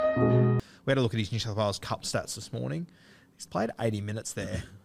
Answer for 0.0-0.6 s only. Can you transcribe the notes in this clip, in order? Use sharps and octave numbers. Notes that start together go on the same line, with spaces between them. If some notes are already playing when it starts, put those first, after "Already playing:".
Already playing: D#5
B2
G#3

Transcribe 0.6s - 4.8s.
We had a look at his New South Wales Cup stats this morning. He's played 80 minutes there